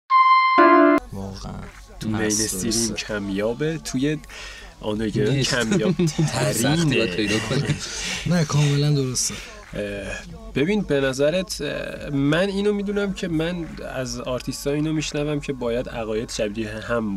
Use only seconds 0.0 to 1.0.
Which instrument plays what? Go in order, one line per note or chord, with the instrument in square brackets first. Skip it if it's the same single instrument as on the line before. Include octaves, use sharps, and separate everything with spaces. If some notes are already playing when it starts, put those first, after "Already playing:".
[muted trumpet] C6
[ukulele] D4 E4 F4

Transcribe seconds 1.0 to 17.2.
واقعا. تو mainstream کمیابه توی underground کمیاب ترینه. نه کاملا درسته. ببین به نظرت من اینو می‌دونم که من از آرتیست ها اینو میشنوم که باید عقاید شبیه هم